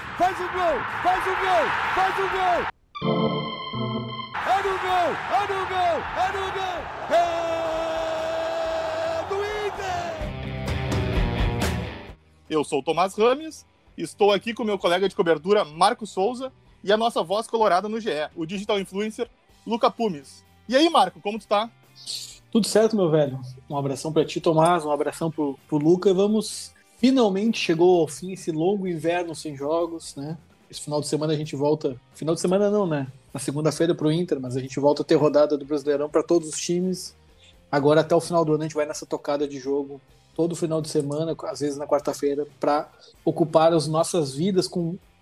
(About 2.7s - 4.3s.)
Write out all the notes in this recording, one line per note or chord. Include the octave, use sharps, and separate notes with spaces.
D6
D3 F3 A3 C6
B2 A3
C6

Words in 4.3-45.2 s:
É no gol, é no gol, é no gol. É do Inter. Eu sou o Tomás Rames, estou aqui com meu colega de cobertura, Marco Souza, e a nossa voz colorada no GE, o digital influencer, Luca Pumes. E aí, Marco, como tu tá? Tudo certo, meu velho. Um abração para ti, Tomás, um abração pro, pro Luca. Vamos Finalmente chegou ao fim esse longo inverno sem jogos, né? Esse final de semana a gente volta. Final de semana não, né? Na segunda-feira para o Inter, mas a gente volta a ter rodada do Brasileirão para todos os times. Agora até o final do ano a gente vai nessa tocada de jogo todo final de semana, às vezes na quarta-feira, para ocupar as nossas vidas com